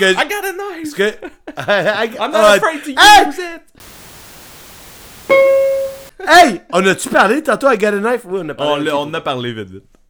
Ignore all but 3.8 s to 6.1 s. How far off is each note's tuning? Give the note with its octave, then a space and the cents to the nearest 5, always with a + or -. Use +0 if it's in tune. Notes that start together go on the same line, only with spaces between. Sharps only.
C#5 -35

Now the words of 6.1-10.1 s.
Hey! On a-tu parlé tantôt à Got a Knife? Oui, on a parlé. On, en a parlé vite, vite.